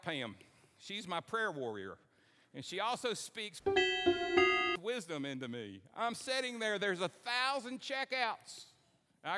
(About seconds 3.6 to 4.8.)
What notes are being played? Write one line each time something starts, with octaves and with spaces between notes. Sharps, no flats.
G4
F#4 G#6 B6 E7 G7
F4
F#4 D#6 G#6 C7 F7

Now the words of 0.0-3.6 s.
Pam. She's my prayer warrior. And she also speaks